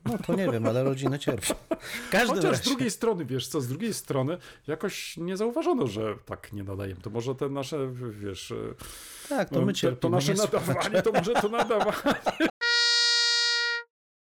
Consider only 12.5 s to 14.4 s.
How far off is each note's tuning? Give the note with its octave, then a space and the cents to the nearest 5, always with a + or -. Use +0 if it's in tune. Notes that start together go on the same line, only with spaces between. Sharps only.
A#4 +25